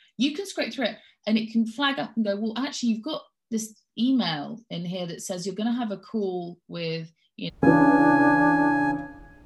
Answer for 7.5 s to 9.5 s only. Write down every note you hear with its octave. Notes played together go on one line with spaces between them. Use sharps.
C#3 E3 D4 G#5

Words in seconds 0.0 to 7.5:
you can scrape through it and it can flag up and go, well, actually, you've got this email in here that says you're going to have a call with, you